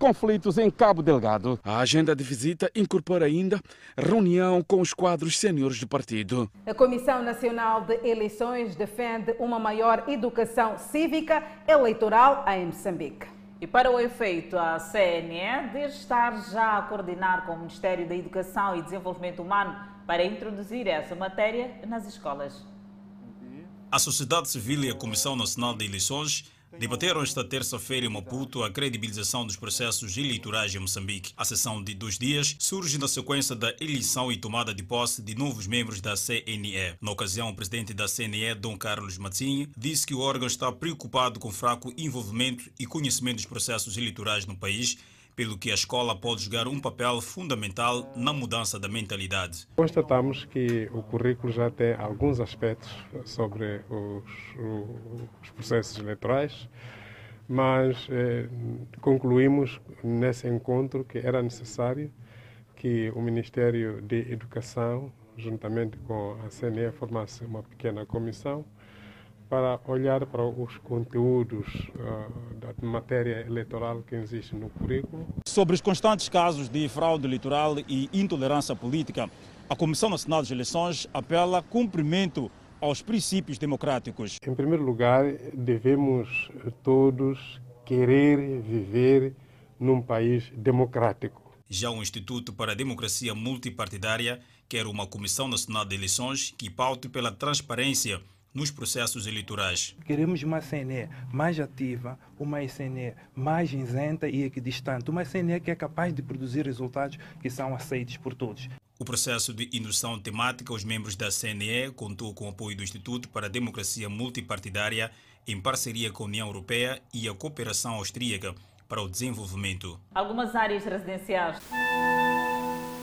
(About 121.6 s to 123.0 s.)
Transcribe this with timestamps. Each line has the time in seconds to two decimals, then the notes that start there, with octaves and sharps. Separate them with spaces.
121.71 E3 B3 A5